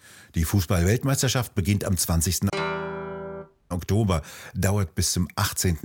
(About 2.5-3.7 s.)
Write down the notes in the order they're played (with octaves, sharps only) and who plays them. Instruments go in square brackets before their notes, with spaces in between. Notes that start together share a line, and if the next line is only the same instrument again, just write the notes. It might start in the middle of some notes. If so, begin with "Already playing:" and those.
[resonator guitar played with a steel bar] E2 G3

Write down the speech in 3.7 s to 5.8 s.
Oktober, dauert bis zum 18.